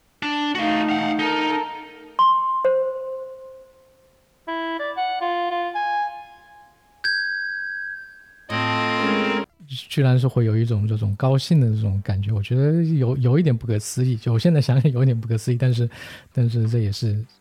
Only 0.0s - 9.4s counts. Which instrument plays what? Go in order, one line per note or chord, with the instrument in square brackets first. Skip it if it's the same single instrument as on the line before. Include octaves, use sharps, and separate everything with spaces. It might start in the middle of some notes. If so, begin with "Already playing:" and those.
[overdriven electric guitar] D4
[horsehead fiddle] A3 D#4 [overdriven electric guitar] F#4 F5
[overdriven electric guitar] F5 F#5
[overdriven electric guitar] D#4 [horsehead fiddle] A4 A#4
[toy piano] C6
C5
[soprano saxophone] E4
D5
F#5
F4
F4
G#5
[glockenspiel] G6 G#6
[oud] A2 [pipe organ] C4 [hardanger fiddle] F4 D#5
[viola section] G#3 C#4 A#4